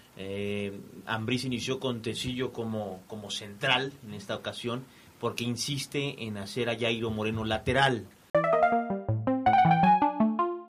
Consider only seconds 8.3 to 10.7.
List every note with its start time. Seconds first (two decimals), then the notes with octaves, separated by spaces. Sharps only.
8.35 E3 D5
8.44 E5
8.53 A#3 D#5
8.63 F5
8.72 A#3
8.90 G3
9.09 A2
9.27 C4
9.46 A2 F#5
9.53 G5
9.58 F#5
9.65 E3
9.71 G5
9.83 F#3 G#5
10.02 D4
10.20 A3
10.39 F4